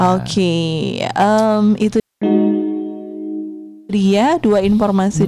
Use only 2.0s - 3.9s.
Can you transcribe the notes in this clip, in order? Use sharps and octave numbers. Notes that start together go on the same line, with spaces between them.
G#3 D#4 F#4